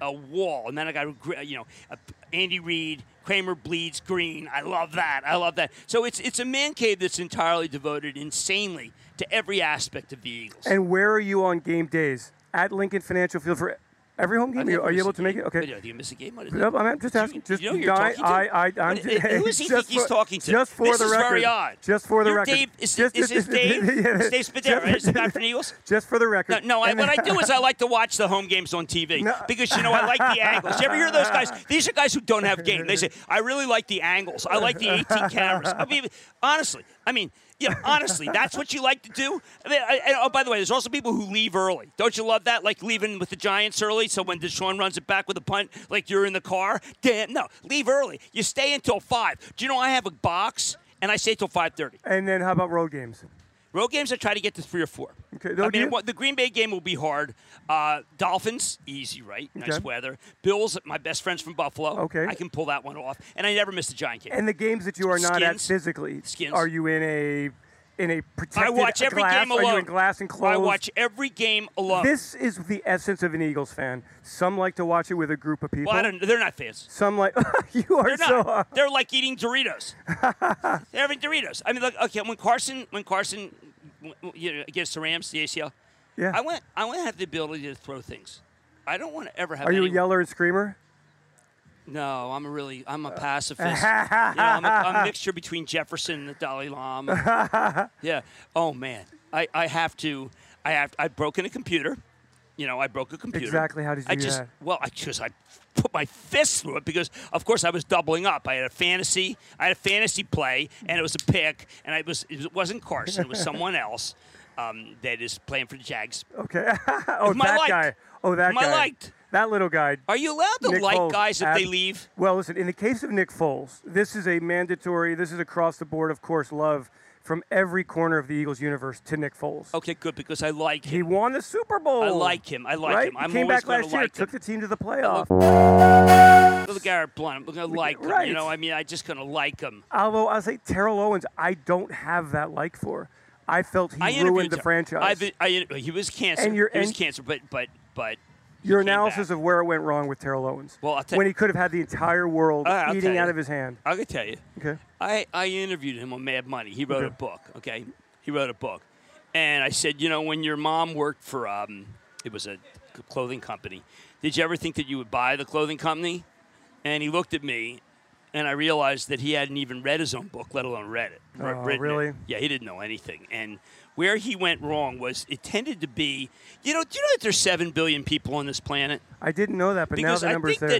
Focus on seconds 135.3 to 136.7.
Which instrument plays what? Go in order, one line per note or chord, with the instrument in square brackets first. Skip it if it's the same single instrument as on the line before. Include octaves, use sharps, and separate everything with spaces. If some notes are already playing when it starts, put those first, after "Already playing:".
Already playing: [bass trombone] F#2
[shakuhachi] E5
F#5
F5
F#5
F#5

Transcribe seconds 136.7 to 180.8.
look at Garrett Blount. I'm gonna like him. You know, I mean, I just gonna like him. Although I'll say Terrell Owens, I don't have that like for. I felt he I ruined the him. franchise. Been- I, he was cancer. And he was cancer, but but but Your analysis back. of where it went wrong with Terrell Owens. Well, I'll tell when he could have had the entire world right, eating out of his hand. I can tell you. Okay. I, I interviewed him on Mad Money. He wrote a book. Okay, he wrote a book, and I said, you know, when your mom worked for um, it was a clothing company. Did you ever think that you would buy the clothing company? And he looked at me, and I realized that he hadn't even read his own book, let alone read it. Oh, written it. really? Yeah, he didn't know anything. And where he went wrong was it tended to be, you know, do you know that there's seven billion people on this planet? I didn't know that, but now Because the I number's think there.